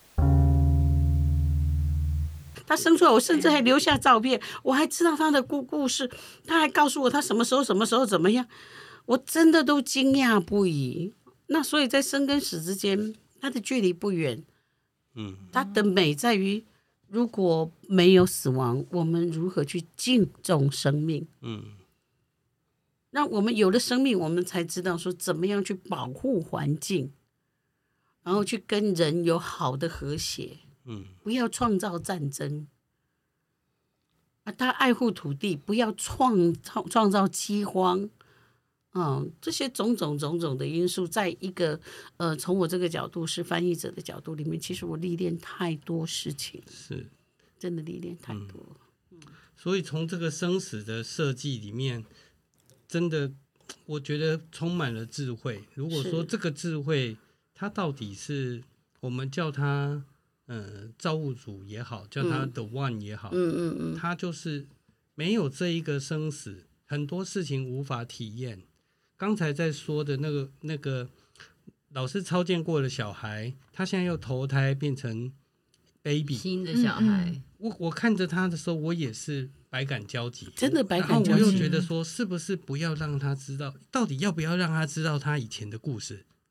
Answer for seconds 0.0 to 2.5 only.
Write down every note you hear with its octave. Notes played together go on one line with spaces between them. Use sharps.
D#2 C#3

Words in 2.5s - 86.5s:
他生出来，我甚至还留下照片，我还知道他的故故事。他还告诉我他什么时候、什么时候怎么样，我真的都惊讶不已。那所以在生跟死之间，它的距离不远。嗯，它的美在于，如果没有死亡，我们如何去敬重生命？嗯。那我们有了生命，我们才知道说怎么样去保护环境，然后去跟人有好的和谐。嗯，不要创造战争。啊，他爱护土地，不要创创创造饥荒。嗯，这些种种种种的因素，在一个呃，从我这个角度是翻译者的角度里面，其实我历练太多事情，是真的历练太多。嗯，所以从这个生死的设计里面。真的，我觉得充满了智慧。如果说这个智慧，它到底是我们叫它，呃，造物主也好，叫它 The One 也好，嗯嗯嗯，它就是 没有这一个生死，很多事情无法体验。刚才在说的那个那个老师超见过的小孩，他现在又投胎变成 baby 新的小孩，我我看着他的时候，我也是。百感交集，真的百感交集。然后我又觉得说，是不是不要让他知道，到底要不要让他知道他以前的故事？